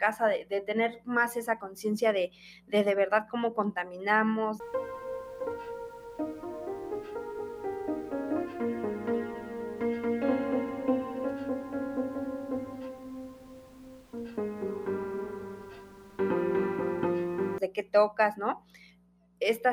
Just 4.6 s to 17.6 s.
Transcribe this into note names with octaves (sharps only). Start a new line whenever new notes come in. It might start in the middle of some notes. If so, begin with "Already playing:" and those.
Already playing: A#4
C5
C5
A#4
D#4
F4
G4
G#4
A#4
G#4
G4
D#4
C#4
D#4
F4
A#3
G#3
A#3
A#3
A#3
C#4
C4
C4
C4
C#4
C4
C#4
C4
C#4
C4
A#3
G#3
G3
G3
G3
F3
G3
F3
F3
G3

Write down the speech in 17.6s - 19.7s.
de qué tocas, ¿no? Esta